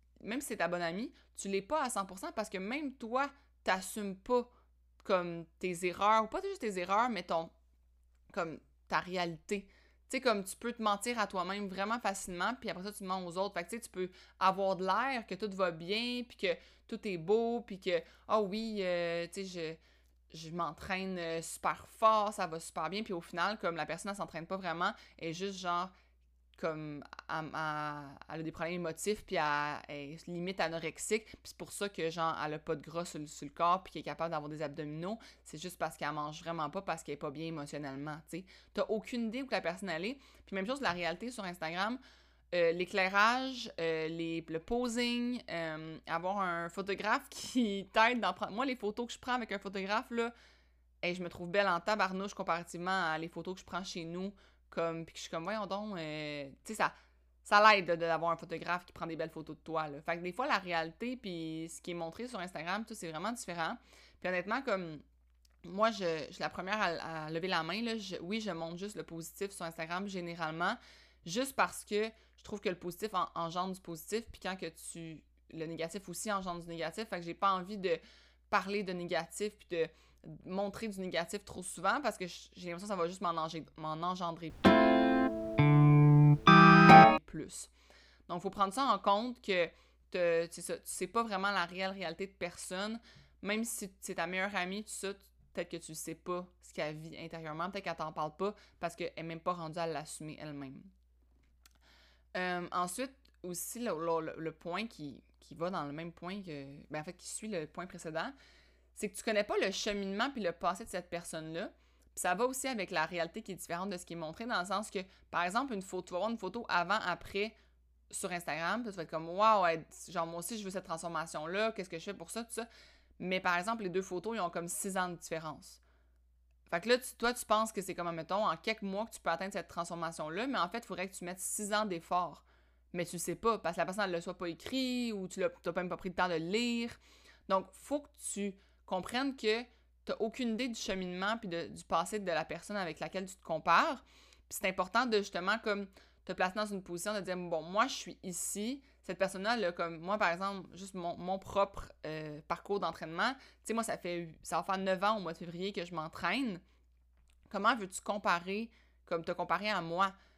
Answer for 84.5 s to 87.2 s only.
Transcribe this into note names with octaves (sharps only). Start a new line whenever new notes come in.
A3 C4 E4 F4
D3
E3 G3 D6 D#6
A3 D#4 C#5 G5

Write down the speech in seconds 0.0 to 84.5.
même si c'est ta bonne amie, tu l'es pas à 100% parce que même toi, t'assumes pas comme tes erreurs, ou pas juste tes erreurs, mais ton, comme ta réalité. Tu sais, comme tu peux te mentir à toi-même vraiment facilement, puis après ça, tu mens aux autres. Fait que tu peux avoir de l'air que tout va bien, puis que tout est beau, puis que, ah oh oui, euh, tu sais, je, je m'entraîne euh, super fort, ça va super bien, puis au final, comme la personne, elle s'entraîne pas vraiment, elle est juste genre comme elle, a des problèmes émotifs puis elle, est limite anorexique puis c'est pour ça que genre elle a pas de gras sur, le corps puis qu'elle est capable d'avoir des abdominaux c'est juste parce qu'elle mange vraiment pas parce qu'elle est pas bien émotionnellement tu sais t'as aucune idée où la personne elle est puis même chose la réalité sur Instagram euh, l'éclairage, euh, le posing, euh, avoir un photographe qui t'aide d'en prendre. Moi, les photos que je prends avec un photographe, là, et je me trouve belle en tabarnouche comparativement à les photos que je prends chez nous comme, puis que je suis comme, voyons donc, euh, tu sais, ça, ça l'aide d'avoir un photographe qui prend des belles photos de toi. Là. Fait que des fois, la réalité, puis ce qui est montré sur Instagram, tout, c'est vraiment différent. Puis honnêtement, comme moi, je, suis la première à, lever la main. Oui, je montre juste le positif sur Instagram généralement, juste parce que je trouve que le positif engendre du positif, puis quand que tu. Le négatif aussi engendre du négatif. Fait que j'ai pas envie de parler de négatif, puis de montrer du négatif trop souvent parce que j'ai l'impression que ça va juste m'en engendrer